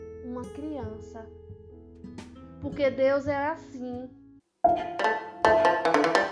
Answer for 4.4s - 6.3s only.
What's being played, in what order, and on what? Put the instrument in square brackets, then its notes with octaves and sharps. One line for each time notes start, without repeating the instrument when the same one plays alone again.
[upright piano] F5
[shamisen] G3
A3
[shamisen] A3 [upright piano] E5
[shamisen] F3
E3
D3
E3
G3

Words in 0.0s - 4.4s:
uma criança. Porque Deus é assim.